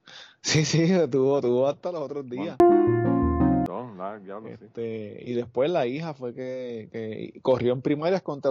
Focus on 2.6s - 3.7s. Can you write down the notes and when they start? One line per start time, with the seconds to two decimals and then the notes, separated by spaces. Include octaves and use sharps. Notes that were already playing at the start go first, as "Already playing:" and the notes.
Already playing: F4
2.69 G#3 D#4 F#4
2.87 A#2
3.05 F3 A#3 C#4
3.22 D#2
3.40 C#3 F#3 C4 D#4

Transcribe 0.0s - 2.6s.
Sí, sí, tuvo, tuvo hasta los otros días.